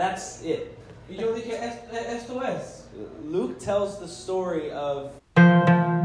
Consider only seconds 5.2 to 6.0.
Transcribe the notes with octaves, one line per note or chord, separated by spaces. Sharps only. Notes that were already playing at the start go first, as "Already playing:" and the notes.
F3 C5
F3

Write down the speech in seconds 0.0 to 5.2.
that's it. y yo dije, esto es. Luke tells the story of